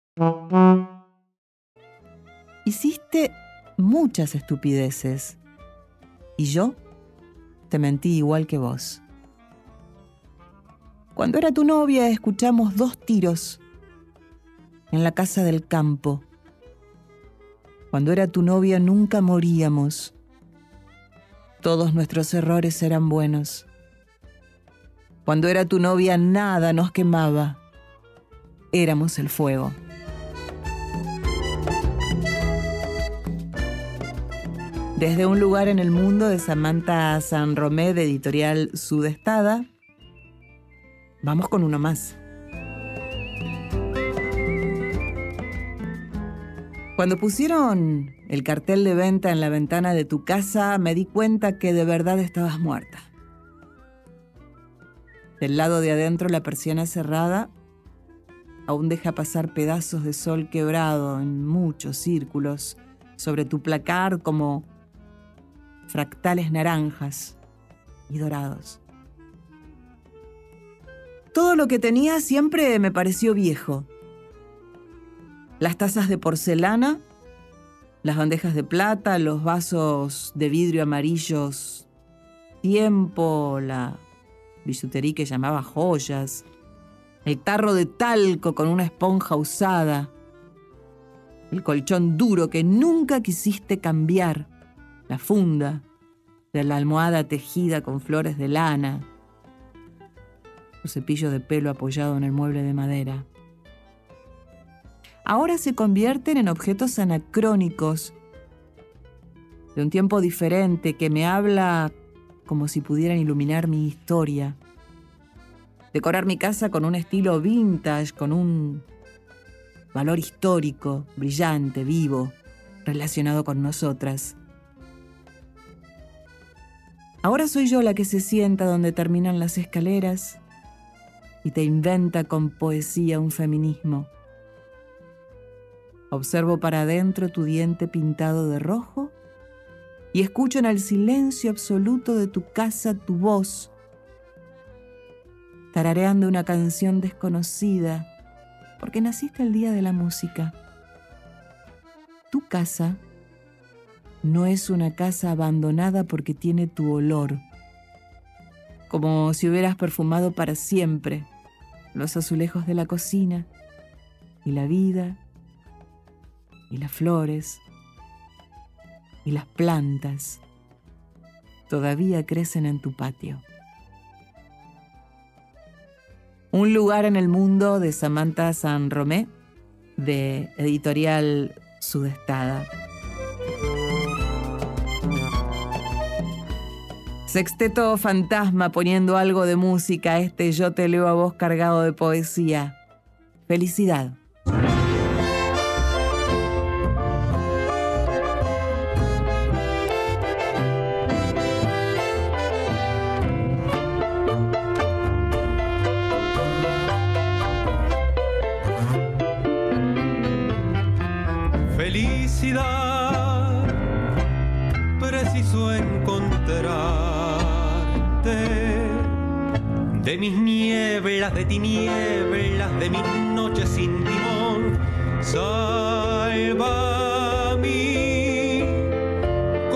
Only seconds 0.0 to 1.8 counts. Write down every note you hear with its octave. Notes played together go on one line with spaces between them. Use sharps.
E3
F#3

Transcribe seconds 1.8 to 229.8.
Hiciste muchas estupideces. Y yo te mentí igual que vos. Cuando era tu novia, escuchamos dos tiros en la casa del campo cuando era tu novia nunca moríamos. Todos nuestros errores eran buenos. Cuando era tu novia nada nos quemaba. Éramos el fuego. Desde un lugar en el mundo de Samantha San Romé de editorial Sudestada, vamos con uno más. Cuando pusieron el cartel de venta en la ventana de tu casa, me di cuenta que de verdad estabas muerta. Del lado de adentro la persiana cerrada aún deja pasar pedazos de sol quebrado en muchos círculos sobre tu placar como fractales naranjas y dorados. Todo lo que tenía siempre me pareció viejo las tazas de porcelana, las bandejas de plata, los vasos de vidrio amarillos, tiempo, la bisutería que llamaba joyas, el tarro de talco con una esponja usada, el colchón duro que nunca quisiste cambiar, la funda de la almohada tejida con flores de lana, los cepillos de pelo apoyado en el mueble de madera ahora se convierten en objetos anacrónicos de un tiempo diferente que me habla como si pudieran iluminar mi historia. Decorar mi casa con un estilo vintage, con un valor histórico, brillante, vivo, relacionado con nosotras. Ahora soy yo la que se sienta donde terminan las escaleras y te inventa con poesía un feminismo. Observo para adentro tu diente pintado de rojo y escucho en el silencio absoluto de tu casa tu voz, tarareando una canción desconocida, porque naciste el día de la música. Tu casa no es una casa abandonada porque tiene tu olor, como si hubieras perfumado para siempre los azulejos de la cocina y la vida y las flores y las plantas todavía crecen en tu patio. Un lugar en el mundo de Samantha San Romé, de editorial Sudestada. Sexteto Fantasma poniendo algo de música, este yo te leo a vos cargado de poesía. Felicidad.